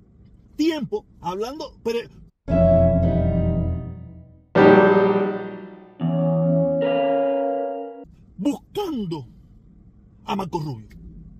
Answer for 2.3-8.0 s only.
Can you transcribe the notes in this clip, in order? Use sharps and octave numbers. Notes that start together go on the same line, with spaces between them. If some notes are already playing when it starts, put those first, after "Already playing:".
E1 F2 C#4 E4 E5
G3 B3 D#4
A#1 F#3 G3 D#4 G4
E2 C#4
A#4 B4 F5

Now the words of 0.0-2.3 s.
tiempo hablando, pero